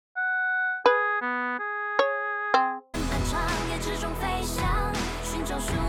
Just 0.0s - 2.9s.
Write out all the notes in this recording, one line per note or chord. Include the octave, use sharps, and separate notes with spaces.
F#5
G#4 B4
B3
G#4
C#5
C4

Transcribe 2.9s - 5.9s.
漫长夜之中飞翔，寻找属